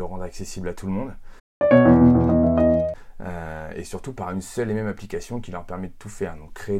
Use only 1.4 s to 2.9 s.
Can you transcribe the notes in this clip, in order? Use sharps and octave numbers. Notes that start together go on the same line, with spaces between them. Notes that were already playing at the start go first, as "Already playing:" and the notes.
D5
B2 C#5
E2
B2
E2
E2 D#5
E3 E5
E2 D#5